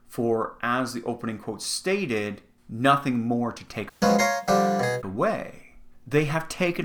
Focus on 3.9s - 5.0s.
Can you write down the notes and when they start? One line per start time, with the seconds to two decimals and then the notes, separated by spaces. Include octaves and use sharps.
4.02 F3 F#3 G#3 B3 C#4
4.19 C#5 F5 G#5 A#5 C6
4.48 D3 F3 G3 D4 G4
4.80 B2 G#4